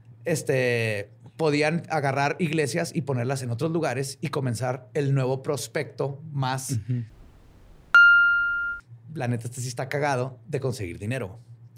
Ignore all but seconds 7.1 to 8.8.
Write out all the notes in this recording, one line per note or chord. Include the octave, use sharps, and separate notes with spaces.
F6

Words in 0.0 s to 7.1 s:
este, podían agarrar iglesias y ponerlas en otros lugares y comenzar el nuevo prospecto más,